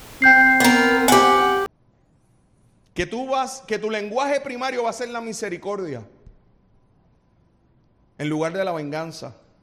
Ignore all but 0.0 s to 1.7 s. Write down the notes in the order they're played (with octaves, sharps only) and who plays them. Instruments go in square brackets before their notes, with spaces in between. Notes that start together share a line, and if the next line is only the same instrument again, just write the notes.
[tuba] C4 [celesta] G5 G6 C7
[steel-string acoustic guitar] B3 A#4
[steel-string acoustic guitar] G4 F#5 [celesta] G#5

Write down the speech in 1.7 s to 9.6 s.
Que tú vas, que tu lenguaje primario va a ser la misericordia. en lugar de la venganza.